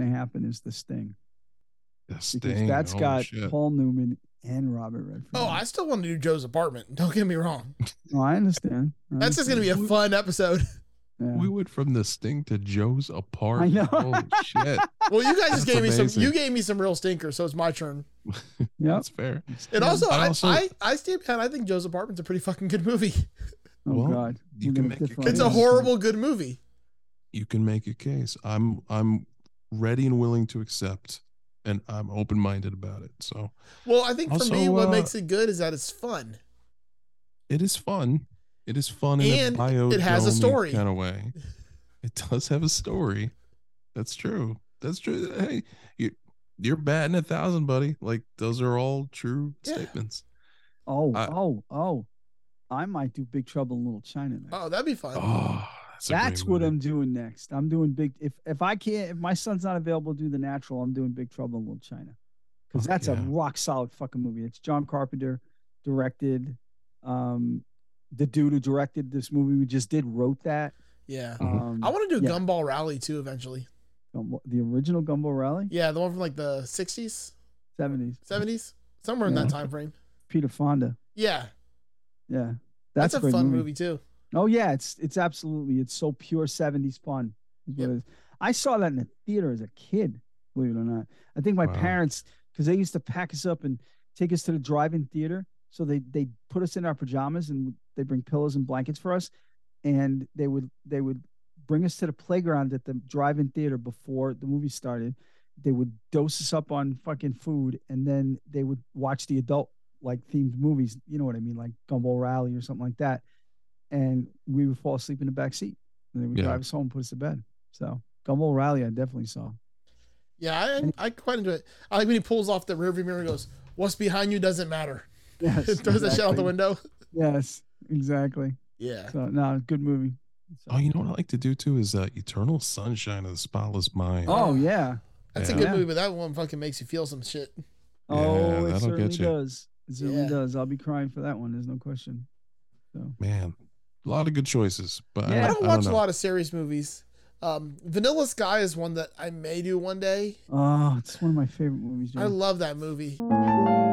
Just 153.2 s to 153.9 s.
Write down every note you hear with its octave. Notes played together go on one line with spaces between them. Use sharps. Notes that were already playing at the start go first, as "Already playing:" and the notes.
Already playing: A#3
A2 G#5
A5
G3
F5